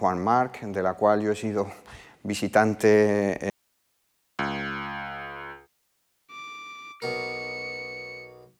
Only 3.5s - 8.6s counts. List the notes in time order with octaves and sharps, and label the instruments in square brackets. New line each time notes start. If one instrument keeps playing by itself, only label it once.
[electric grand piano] C#2
[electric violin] D6
[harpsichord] B1 B2 A#4 [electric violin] C#7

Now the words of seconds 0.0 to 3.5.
Juan Marc, de la cual yo he sido visitante,